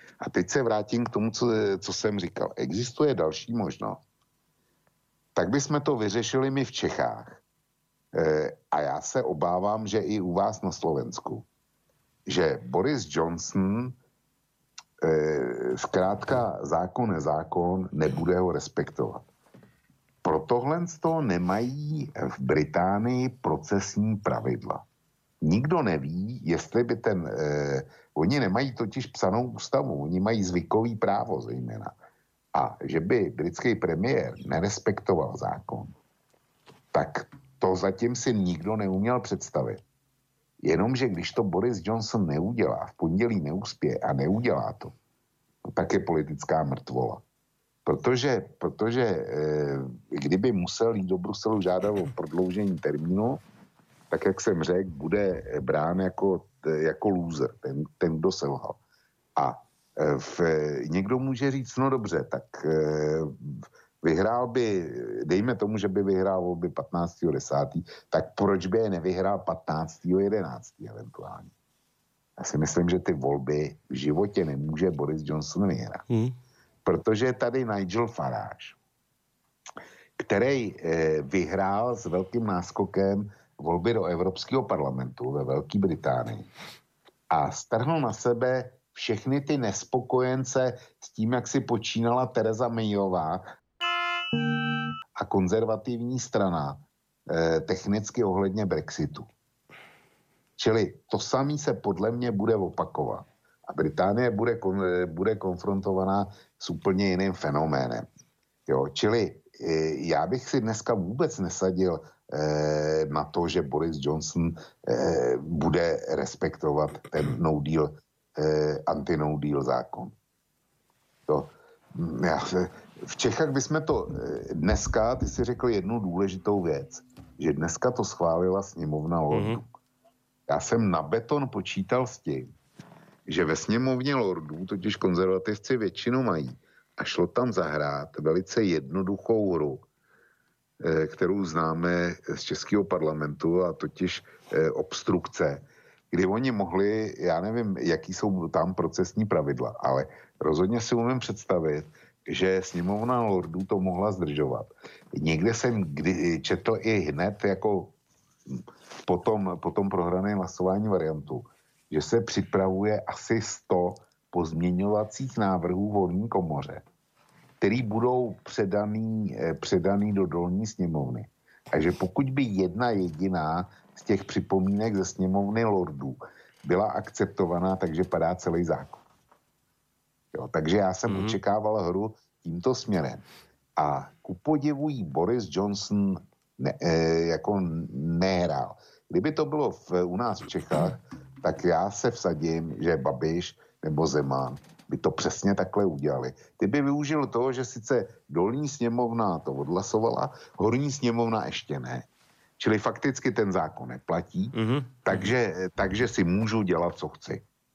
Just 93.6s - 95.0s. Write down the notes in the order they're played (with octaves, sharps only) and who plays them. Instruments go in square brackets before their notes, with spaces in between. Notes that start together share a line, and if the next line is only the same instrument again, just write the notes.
[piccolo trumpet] F4 [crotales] E6 E7 F#7
[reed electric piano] D3 A#3 [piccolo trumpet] G5